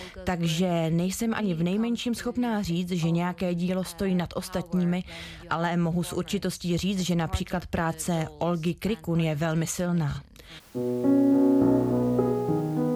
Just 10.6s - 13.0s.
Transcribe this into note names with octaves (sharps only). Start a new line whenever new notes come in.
B2
C#4
B2
B1
B3
G#4
D#3
B3